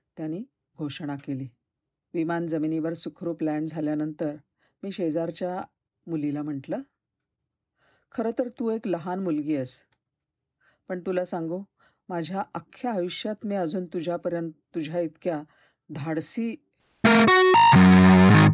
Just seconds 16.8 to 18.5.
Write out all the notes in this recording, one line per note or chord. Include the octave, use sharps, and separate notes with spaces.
A3 A#4
F#4
A5 A#5
C2 F#2
G#2 D#3